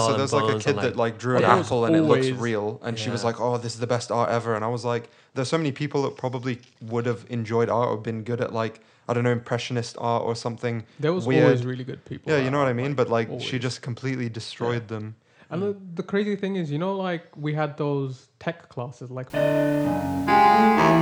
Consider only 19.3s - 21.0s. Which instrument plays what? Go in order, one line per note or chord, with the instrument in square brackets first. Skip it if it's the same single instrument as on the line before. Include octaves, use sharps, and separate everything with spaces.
[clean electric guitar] D3 D5 D#5
F#2 C#3
[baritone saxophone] G#3 [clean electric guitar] F4 G4
[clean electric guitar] A3
[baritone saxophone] D#2 [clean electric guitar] E3 E4